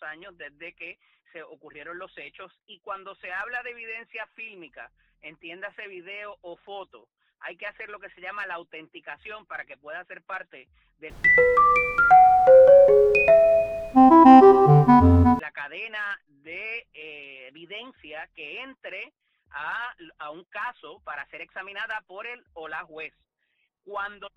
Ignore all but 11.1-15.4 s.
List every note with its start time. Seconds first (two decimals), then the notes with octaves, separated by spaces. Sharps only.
11.24 B6
11.38 B4
11.57 D6
11.76 D7
11.98 F6
12.11 F#5
12.47 C5
12.67 C#5
12.88 G#4
13.15 D#7
13.28 E5
13.96 C4
14.11 E4
14.25 C4
14.41 G4
14.53 G4
14.67 D3
14.88 B3
15.01 F2
15.24 B3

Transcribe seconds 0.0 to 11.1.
años desde que se ocurrieron los hechos. Y cuando se habla de evidencia fílmica, entiéndase video o foto, hay que hacer lo que se llama la autenticación para que pueda ser parte de